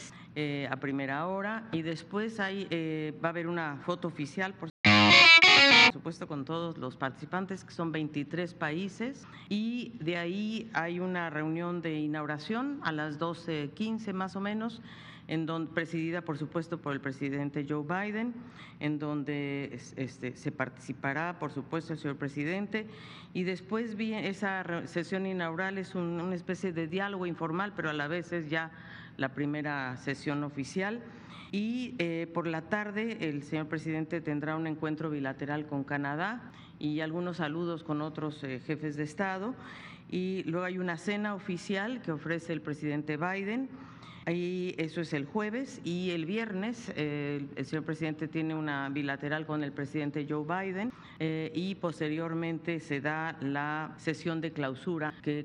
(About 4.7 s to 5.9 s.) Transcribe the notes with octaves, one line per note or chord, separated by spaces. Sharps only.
G#2
F4 C#5
E4
F#4 G#4
C#4
B3 A#4